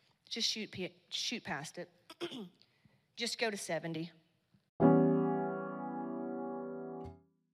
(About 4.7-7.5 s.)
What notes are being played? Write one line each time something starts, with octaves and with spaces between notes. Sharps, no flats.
E3 G3 B3 C#4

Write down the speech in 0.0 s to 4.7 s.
just shoot shoot past it. just go to 70.